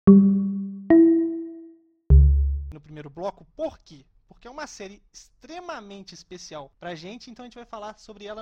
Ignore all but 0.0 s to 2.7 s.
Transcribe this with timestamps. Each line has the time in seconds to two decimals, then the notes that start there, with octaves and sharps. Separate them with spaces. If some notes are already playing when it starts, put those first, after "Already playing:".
0.07 G3
0.90 E4
2.10 C#2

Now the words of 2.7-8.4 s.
no primeiro bloco, por quê? porque é uma série extremamente especial pra gente, então a gente vai falar sobre ela